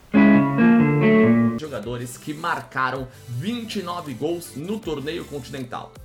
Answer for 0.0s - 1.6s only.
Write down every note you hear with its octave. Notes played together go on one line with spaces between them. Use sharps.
G#3 C#4 E4
C#3
F3 A#3
D3
F#3 A3
A#2